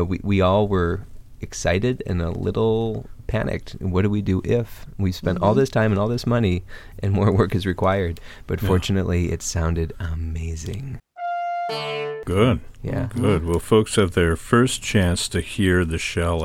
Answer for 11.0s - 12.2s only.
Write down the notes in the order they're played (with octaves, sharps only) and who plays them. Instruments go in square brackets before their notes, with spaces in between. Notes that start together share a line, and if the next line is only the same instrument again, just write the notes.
[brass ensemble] F5
[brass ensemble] D3 [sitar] A3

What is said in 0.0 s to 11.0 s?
know, we we all were excited and a little panicked. What do we do if we spent all mm-hmm. this time and all this money and more work is required? But Yeah. fortunately, it sounded amazing.